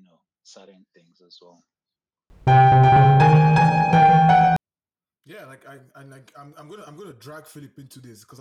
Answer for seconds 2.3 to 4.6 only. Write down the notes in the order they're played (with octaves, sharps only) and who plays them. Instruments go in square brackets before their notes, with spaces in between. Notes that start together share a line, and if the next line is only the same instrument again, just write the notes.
[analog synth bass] C3 [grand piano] G5
[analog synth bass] C3
[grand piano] G5
[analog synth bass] C3
C#3
[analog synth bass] D#3 [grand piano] G#5
[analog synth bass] E3 [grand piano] G#5
[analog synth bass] E3 [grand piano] G5
[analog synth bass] D#3
E3
[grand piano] F#5